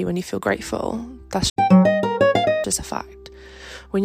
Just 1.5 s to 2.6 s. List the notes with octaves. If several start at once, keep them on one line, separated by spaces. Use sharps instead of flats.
G5
F#3
D#5
A#4
C#5
F5
D#5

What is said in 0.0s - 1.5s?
when you feel grateful. That's